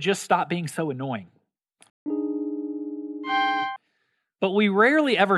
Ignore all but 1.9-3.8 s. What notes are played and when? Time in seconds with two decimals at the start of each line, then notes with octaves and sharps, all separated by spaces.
2.06 D4 D#4 G#4
3.26 G5 C6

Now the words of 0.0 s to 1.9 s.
just stop being so annoying.